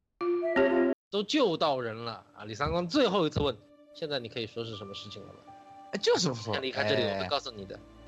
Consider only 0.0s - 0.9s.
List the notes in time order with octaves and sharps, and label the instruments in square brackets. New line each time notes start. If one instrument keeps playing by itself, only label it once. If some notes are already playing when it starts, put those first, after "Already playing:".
[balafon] F4
[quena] E5
[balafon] C4 G4 [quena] C#5
[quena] F4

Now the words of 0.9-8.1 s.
都救到人了啊！李三光最后一次问，现在你可以说是什么事情了吗？哎，就是不说先离开这里，我会哎告诉你的。